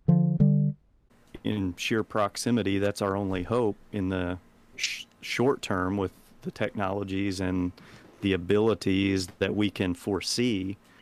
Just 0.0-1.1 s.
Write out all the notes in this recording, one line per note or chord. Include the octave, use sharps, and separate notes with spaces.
D3 F3
D3 G3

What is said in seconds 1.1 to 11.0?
in sheer proximity. That's our only hope in the sh- short term with the technologies and the abilities that we can foresee